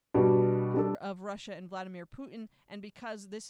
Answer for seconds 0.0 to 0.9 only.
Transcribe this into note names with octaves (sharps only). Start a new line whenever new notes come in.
B2 G3 D4 F#4
G3 D4 A4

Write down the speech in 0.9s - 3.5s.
of Russia and Vladimir Putin, and because this